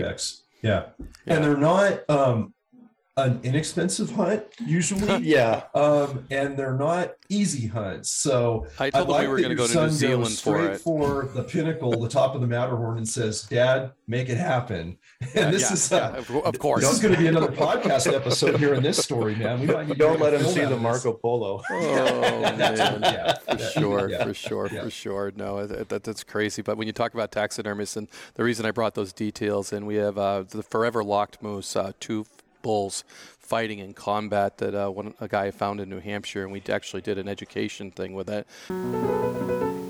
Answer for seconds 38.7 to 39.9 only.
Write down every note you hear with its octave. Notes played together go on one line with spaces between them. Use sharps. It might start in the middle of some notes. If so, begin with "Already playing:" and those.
Already playing: F#3
B2
A4
F#3 G#4
B4
A4
B2 B4
B4
F#3
B4
C#3 A4